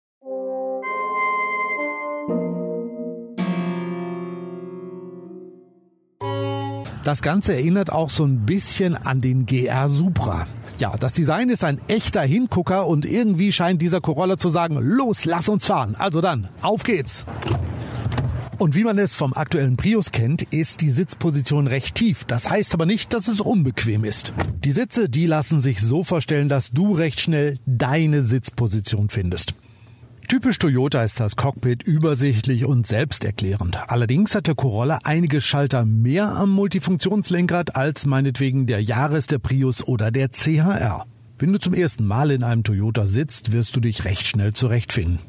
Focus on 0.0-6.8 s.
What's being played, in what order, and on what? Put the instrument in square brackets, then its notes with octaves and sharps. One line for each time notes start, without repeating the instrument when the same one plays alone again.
[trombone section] G3 C4
[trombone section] F2 B2 G#3 [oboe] C6
[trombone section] D4
[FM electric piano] F3 A#3 B3 A#4 D#5
[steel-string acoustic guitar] C3 F3 F#3 E4 F4
[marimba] A2 [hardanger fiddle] C#4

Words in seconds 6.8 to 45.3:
Das Ganze erinnert auch so ein bisschen an den GR Supra. Ja, das Design ist ein echter Hingucker und irgendwie scheint dieser Corolla zu sagen, los, lass uns fahren. Also dann, auf geht's! Und wie man es vom aktuellen Prius kennt, ist die Sitzposition recht tief. Das heißt aber nicht, dass es unbequem ist. Die Sitze, die lassen sich so verstellen, dass du recht schnell deine Sitzposition findest. Typisch Toyota ist das Cockpit übersichtlich und selbsterklärend. Allerdings hat der Corolla einige Schalter mehr am Multifunktionslenkrad als meinetwegen der Jahres, der Prius oder der CHR. Wenn du zum ersten Mal in einem Toyota sitzt, wirst du dich recht schnell zurechtfinden.